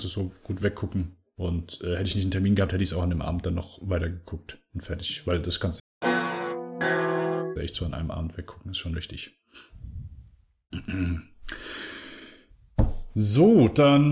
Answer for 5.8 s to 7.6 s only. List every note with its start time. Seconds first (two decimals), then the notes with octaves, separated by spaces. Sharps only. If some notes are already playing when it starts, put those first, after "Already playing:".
6.02 A2 D3 F3 F#3 B3
6.81 G#2 C3 E3 F#4 G#6 B6